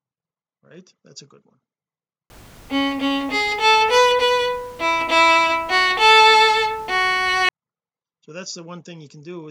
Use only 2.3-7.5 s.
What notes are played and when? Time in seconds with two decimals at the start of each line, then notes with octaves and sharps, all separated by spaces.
2.71 C#4
3.00 C#4
3.31 G#4
3.60 A4
3.90 B4
4.21 B4
4.80 E4
5.09 E4
5.70 F#4
5.99 A4
6.89 F#4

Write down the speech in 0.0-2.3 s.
Right? That's a good one.